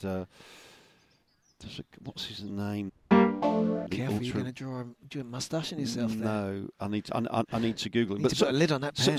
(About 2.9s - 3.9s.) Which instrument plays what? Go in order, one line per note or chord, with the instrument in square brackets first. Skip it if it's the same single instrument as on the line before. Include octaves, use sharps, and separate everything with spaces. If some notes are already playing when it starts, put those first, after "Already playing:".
[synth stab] G2 [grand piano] G3 A#3
[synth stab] F3 A3 D4